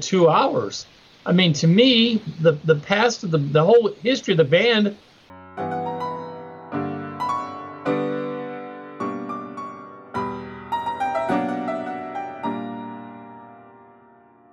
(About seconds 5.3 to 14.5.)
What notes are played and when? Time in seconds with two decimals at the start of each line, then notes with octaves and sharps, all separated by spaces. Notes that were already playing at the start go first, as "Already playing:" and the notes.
Already playing: F#2
5.57 G2 E3 B3 F#5
5.71 F#5
5.86 A#5
6.00 B5
6.72 G2 D3 A#3 D4
7.20 B5
7.29 C#6
7.85 D3 G3 B3 D4
9.00 B2 G3 A#3 D4 C#6
9.29 D6
9.57 C#6
10.14 E2 B2 G3 B5
10.72 A#5
10.86 A#5
11.00 G5
11.15 E5
11.29 B2 F#3 A#3 D4 F#5
11.48 F#5
11.68 E5
11.86 F#5
12.15 G5
12.43 A#2 G3 A#3 D4 A#5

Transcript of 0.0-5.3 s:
two hours. I mean, to me, the the past of the the whole history of the band,